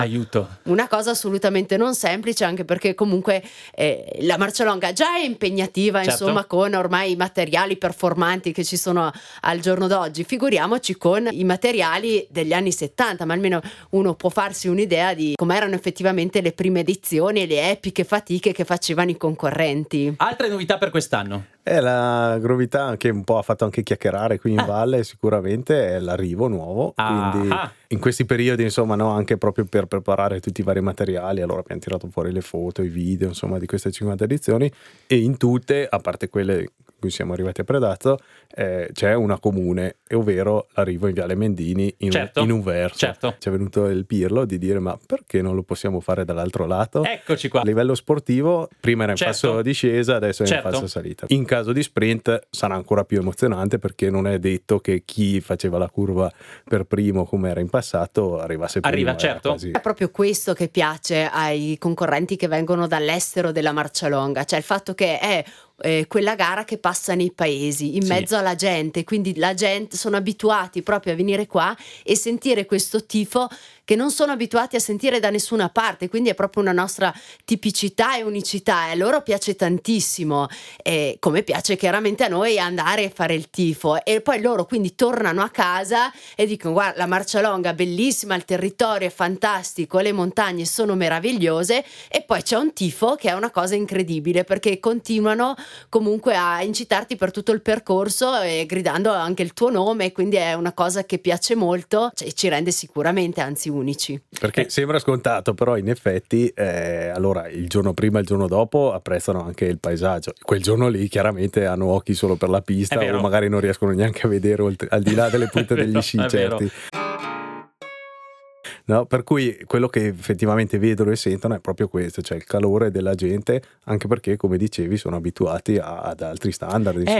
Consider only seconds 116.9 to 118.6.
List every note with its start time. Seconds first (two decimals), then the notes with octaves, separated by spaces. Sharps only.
116.93 E3 G3 G#3 D4
117.19 A#2 D3 G#3
117.82 C#5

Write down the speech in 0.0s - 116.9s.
Aiuto. Una cosa assolutamente non semplice, anche perché comunque eh, la marcia longa già è impegnativa, Certo. insomma, con ormai i materiali performanti che ci sono al giorno d'oggi. Figuriamoci con i materiali degli anni 70, ma almeno uno può farsi un'idea di com'erano effettivamente le prime edizioni e le epiche fatiche che facevano i concorrenti. Altre novità per quest'anno? È la grovità che un po' ha fatto anche chiacchierare qui in Ah. valle, sicuramente è l'arrivo nuovo. Ah. Quindi in questi periodi, insomma, no, anche proprio per preparare tutti i vari materiali, allora abbiamo tirato fuori le foto, i video, insomma, di queste 50 edizioni e in tutte, a parte quelle cui siamo arrivati a Predazzo, eh, c'è una comune, ovvero l'arrivo in Viale Mendini in, un- Certo. in un verso. Certo. Ci è venuto il pirlo di dire ma perché non lo possiamo fare dall'altro lato? Eccoci qua. A livello sportivo, prima era in Certo. falso discesa, adesso è Certo. in falsa salita. In caso di sprint sarà ancora più emozionante perché non è detto che chi faceva la curva per primo, come era in passato, arrivasse prima. Arriva, certo. quasi- È proprio questo che piace ai concorrenti che vengono dall'estero della marcia longa, cioè il fatto che è eh, quella gara che passa nei paesi, in Sì. mezzo alla gente, quindi la gente sono abituati proprio a venire qua e sentire questo tifo che non sono abituati a sentire da nessuna parte, quindi è proprio una nostra tipicità e unicità e a loro piace tantissimo, e come piace chiaramente a noi andare e fare il tifo. E poi loro quindi tornano a casa e dicono guarda la marcia longa bellissima, il territorio è fantastico, le montagne sono meravigliose. E poi c'è un tifo che è una cosa incredibile perché continuano comunque a incitarti per tutto il percorso e gridando anche il tuo nome, quindi è una cosa che piace molto e ci rende sicuramente anzi unici. Perché Eh. sembra scontato, però in effetti, eh, allora il giorno prima e il giorno dopo apprezzano anche il paesaggio. Quel giorno lì chiaramente hanno occhi solo per la pista o magari non riescono neanche a vedere oltre- al di là delle punte degli sci certi.